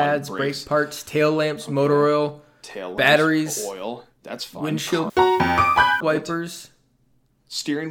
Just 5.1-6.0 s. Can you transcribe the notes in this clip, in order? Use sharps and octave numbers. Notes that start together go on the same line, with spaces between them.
F#4 A#5
F2
D6 D#6 D7
G#5 B5 F#6 G6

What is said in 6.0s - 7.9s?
Carpet, wipers. steering